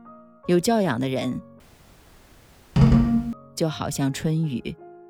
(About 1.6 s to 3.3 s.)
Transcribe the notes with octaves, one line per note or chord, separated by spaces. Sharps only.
C#3
A#3
A3
A#3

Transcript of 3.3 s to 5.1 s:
就好像春雨，